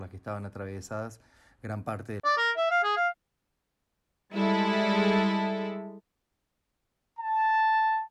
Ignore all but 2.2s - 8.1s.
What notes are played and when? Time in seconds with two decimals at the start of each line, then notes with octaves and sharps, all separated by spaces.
2.25 D5
2.38 A#4
2.57 E5
2.70 F5
2.84 G#4
2.97 F5
4.33 G3 G#3 E4 A4
7.19 A5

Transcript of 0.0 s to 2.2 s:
las que estaban atravesadas gran parte de